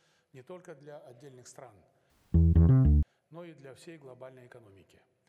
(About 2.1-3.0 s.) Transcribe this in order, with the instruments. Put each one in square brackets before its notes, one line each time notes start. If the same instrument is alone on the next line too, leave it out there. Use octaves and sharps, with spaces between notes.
[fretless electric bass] E2
E2
C3
D2